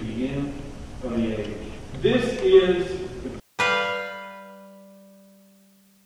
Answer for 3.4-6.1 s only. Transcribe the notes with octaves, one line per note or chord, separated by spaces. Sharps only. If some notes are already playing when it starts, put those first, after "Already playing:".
G3 B4 F5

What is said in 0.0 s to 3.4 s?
the end of the age. This is the